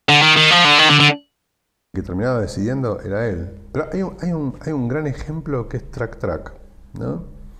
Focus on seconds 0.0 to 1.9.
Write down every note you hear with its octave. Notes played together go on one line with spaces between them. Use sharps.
D3
D#3
D#3
F3
D3
D#3
D3
D3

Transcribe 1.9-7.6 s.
que terminaba decidiendo era él. Pero hay un, hay un, hay un gran ejemplo que es Track Track, ¿no?